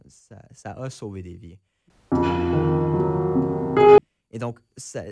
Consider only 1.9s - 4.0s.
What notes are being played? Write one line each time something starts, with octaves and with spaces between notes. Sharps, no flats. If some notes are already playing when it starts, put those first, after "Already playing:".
F2
D#3
F#3
C3
G#4